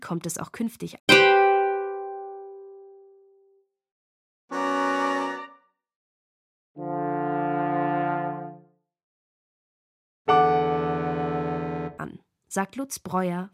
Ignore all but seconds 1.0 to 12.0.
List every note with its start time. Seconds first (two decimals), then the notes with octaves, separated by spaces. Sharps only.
1.09 G4 B4 C5 G5
4.52 F#3 B3 C#4 A#4 D5 A#5
6.78 D3 F3
10.28 E2 D3 A4 F#5 D6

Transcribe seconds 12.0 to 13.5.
an, sagt Lutz Breuer